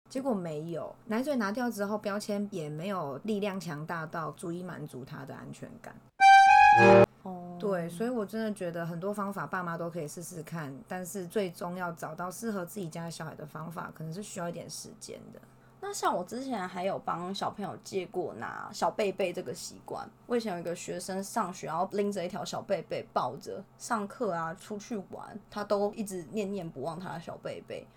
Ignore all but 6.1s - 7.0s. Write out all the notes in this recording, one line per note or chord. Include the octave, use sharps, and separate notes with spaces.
G5
G#5
A#2 G3 G#5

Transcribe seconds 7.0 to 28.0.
哦，对，所以我真的觉得很多方法爸妈都可以试试看，但是最终要找到适合自己家小孩的方法，可能是需要一点时间的。那像我之前还有帮小朋友借过拿小贝贝这个习惯。我以前有一个学生上学，然后拎着一条小贝贝抱着上课啊，出去玩，他都一直念念不忘他的小贝贝。